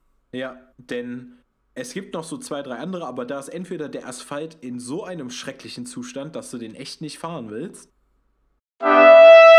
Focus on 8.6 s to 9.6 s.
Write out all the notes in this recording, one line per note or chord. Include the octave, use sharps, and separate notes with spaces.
B3 D4 G4 E5